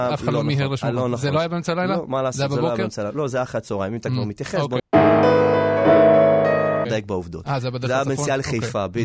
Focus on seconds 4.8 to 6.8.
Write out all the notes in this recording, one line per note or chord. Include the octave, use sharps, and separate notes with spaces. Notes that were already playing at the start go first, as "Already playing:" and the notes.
G#1 G#2 D#3 A3 E4 G#4
B4
B4
C#5
G#1 G#2 D#3 A3 E4 B4
C#5
D#5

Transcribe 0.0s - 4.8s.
אף אחד לא מיהר לשום לא. נכון. זה לא היה באמצע הלילה? לא, מה לעשות, זה לא היה? באמצע הלילה. לא, זה היה אחרי הצהריים, אם אתה כבר Mm, מתייחס, בוא אוקיי.